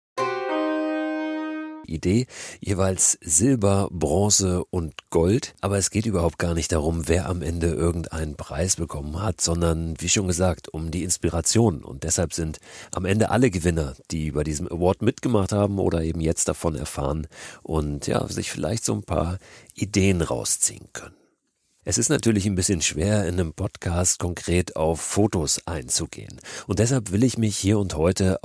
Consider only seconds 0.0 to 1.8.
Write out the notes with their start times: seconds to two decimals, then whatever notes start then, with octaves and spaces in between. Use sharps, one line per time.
0.18 F#4 G4 C5
0.49 D#4